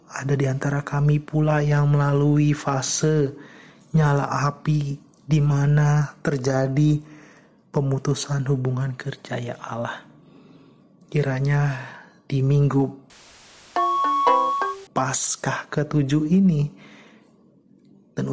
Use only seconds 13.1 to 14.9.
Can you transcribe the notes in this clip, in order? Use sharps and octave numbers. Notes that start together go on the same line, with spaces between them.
F4 C#6
D4
E3 C4 B5
G4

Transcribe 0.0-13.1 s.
ada di antara kami pula yang melalui fase nyala api di mana terjadi pemutusan hubungan kerja ya Allah. Kiranya di minggu